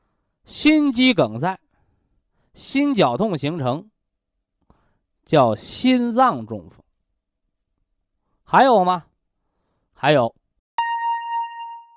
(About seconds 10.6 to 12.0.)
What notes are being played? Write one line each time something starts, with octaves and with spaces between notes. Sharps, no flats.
A#5